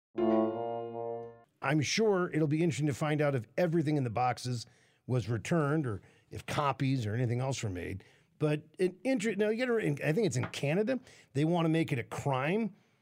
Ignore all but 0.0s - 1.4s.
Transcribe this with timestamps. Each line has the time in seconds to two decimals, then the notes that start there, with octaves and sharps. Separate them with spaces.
0.17 A2 F4
0.53 A#2
0.90 A#2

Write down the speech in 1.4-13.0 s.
I'm sure it'll be interesting to find out if everything in the boxes was returned or if copies or anything else were made. But an interest now you got. I think it's in Canada. They want to make it a crime.